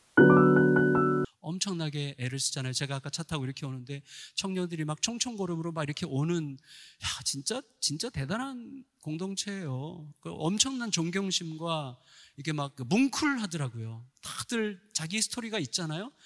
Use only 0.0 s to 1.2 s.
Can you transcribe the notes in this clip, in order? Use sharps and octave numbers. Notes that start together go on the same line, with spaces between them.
D3 F#3 B3 F#6
D6
E6
F#6
F#6
E6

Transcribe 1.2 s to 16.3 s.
엄청나게 애를 쓰잖아요. 제가 아까 차 타고 이렇게 오는데 청년들이 막 총총걸음으로 막 이렇게 오는, 야, 진짜, 진짜 대단한 공동체예요. 그 엄청난 존경심과 이게 막그 뭉클하더라고요. 다들 자기 스토리가 있잖아요.